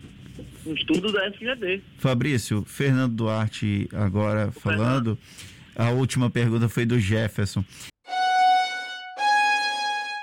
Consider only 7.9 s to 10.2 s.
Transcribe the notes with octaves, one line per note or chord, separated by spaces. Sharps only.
F#5
G#5